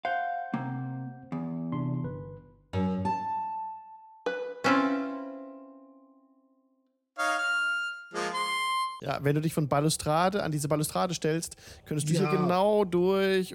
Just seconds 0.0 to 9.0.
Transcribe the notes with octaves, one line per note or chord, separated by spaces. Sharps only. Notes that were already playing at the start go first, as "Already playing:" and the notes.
C5 F5 F#5 G6
C3 A#3
E2
C3 D4 C6
G1 B4
F#2
A5
B4
C4 C#4 E4 F4 B4
D#4 C#5 F5
F6
F3 G#3 A#3
C6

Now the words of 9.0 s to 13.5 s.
Ja, wenn du dich von Balustrade an diese Balustrade stellst, könntest du ja. hier genau durch